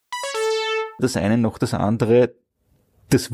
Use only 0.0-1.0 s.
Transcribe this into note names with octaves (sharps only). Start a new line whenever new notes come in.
B5
C#5
A4